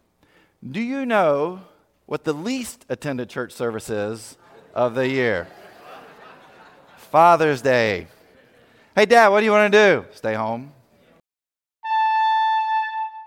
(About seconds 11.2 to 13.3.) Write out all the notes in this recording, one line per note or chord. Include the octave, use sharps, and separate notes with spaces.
A5